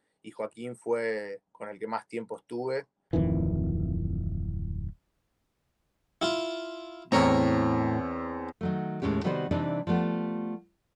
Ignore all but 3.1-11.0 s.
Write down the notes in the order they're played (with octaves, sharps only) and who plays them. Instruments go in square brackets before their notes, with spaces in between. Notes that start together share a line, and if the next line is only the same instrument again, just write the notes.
[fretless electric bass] D1 F2 D#3 E3
[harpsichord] E4 F4
[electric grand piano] E2 C4 [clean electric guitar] A2 [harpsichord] A#4 C#5 A#5
[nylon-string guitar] D#3 F#3 A3
D#2 A2 G#3 C#4 G4
C3 D#3 G3 B3 F#4 C5
C3 E3 G3 C4 D4 D#4
F3 G3 A3 B3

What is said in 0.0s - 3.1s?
y Joaquín fue con el que más tiempo estuve,